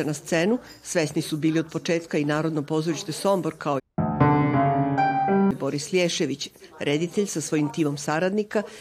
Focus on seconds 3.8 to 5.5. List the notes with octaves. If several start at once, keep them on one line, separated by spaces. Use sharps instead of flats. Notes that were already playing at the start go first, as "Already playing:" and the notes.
D2
D3
C#3
G5
G3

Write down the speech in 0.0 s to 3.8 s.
na scenu svesni su bili od početka i Narodno pozorište Sombor kao